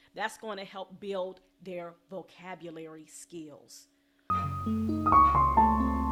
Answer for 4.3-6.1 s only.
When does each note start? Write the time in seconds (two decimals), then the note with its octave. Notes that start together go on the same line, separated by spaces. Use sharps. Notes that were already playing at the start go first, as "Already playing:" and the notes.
Already playing: F#2 D#6
4.44 C#3
4.66 A3
4.89 D#4
5.06 D#6
5.12 C#2 C#6
5.34 C#3 C6
5.57 A3 A5
5.80 C4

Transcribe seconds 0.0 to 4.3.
That's going to help build their vocabulary skills.